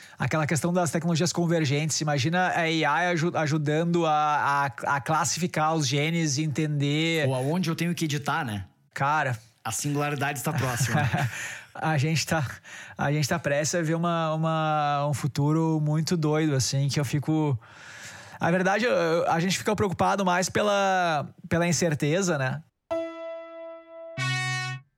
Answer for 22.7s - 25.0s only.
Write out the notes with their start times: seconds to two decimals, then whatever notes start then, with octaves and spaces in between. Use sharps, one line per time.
22.91 E4
24.18 C3 F#4